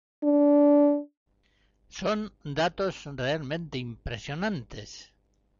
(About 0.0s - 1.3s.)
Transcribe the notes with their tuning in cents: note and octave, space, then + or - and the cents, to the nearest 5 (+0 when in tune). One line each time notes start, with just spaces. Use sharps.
D4 -20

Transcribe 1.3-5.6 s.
Son datos realmente impresionantes.